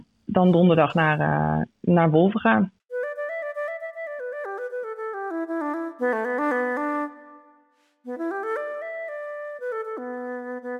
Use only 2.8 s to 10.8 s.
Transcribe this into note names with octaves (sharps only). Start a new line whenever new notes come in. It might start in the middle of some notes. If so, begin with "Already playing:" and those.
B4
D5
D5
E5
D5
D5
E5
E5
E5
D5
B4
D5
G4
B4
B4
A4
A4
G4
E4
E4
D4
E4
B3
A3
B3
D4
B3
D4
B3
E4
G4
A4
D5
E5
D5
B4
A4
A4
B3
B3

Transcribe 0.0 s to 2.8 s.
dan donderdag naar, naar Wolven gaan.